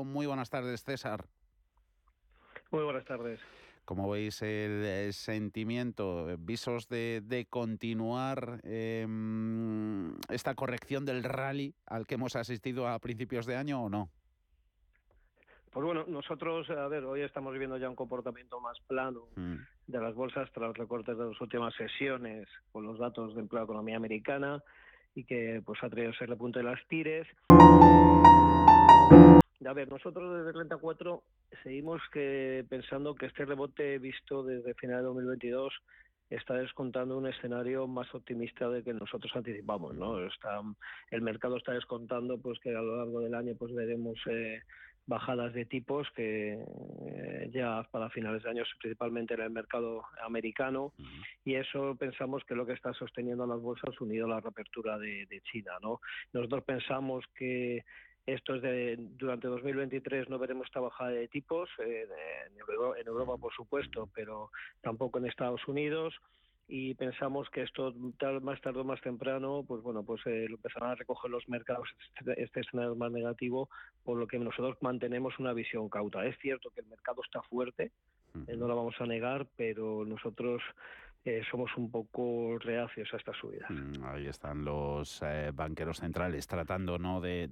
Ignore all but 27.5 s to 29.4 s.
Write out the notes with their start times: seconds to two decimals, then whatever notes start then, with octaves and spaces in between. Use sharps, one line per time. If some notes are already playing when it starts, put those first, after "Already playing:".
Already playing: E2 D3 F3 C6
27.60 A#5
27.81 A5
28.24 A#5
28.68 A5
28.89 A#5
29.10 E2 D3 F3